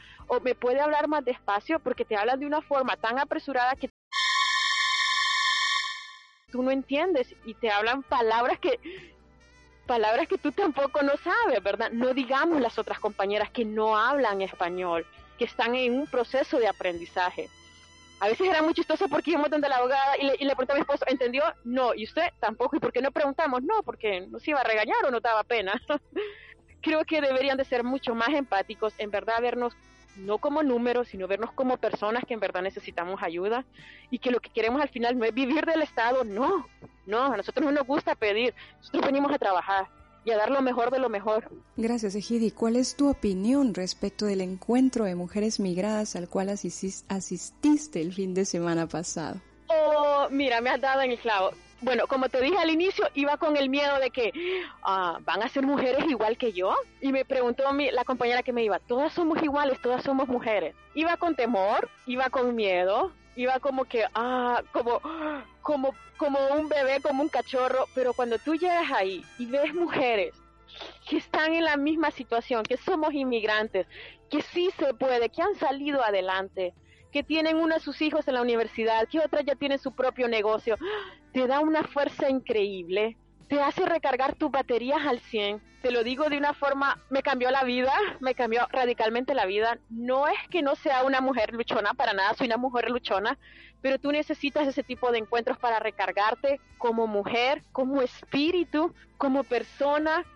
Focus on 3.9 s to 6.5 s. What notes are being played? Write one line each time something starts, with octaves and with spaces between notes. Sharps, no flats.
C6 C#6 A6 A#6